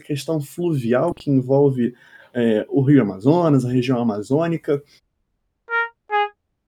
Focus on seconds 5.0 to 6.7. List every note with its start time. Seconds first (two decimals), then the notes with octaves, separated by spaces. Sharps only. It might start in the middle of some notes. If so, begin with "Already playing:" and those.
5.70 A#4
6.11 G#4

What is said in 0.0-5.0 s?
questão fluvial que envolve é, o Rio Amazonas, a região amazônica,